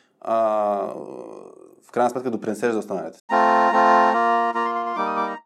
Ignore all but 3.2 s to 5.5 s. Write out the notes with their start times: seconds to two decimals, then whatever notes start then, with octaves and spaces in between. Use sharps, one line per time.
3.30 A3 C4 F4 A#5
3.72 A3 C4 F4
4.13 A#3 F4
4.54 A#3 F4 A#5
4.65 C6
4.75 C6
4.86 C6
4.96 G3 A#3 D#4 D6
5.06 D#6
5.16 D6
5.27 A#5